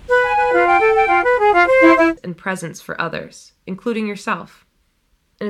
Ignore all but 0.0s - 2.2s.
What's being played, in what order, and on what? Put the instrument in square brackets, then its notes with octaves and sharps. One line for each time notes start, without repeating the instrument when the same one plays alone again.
[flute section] B4
G#5
B4
F4
G5
A4
G5
F4
B4
G#4
F4
C5
E4
E4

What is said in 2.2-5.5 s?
and presence for others, including yourself. And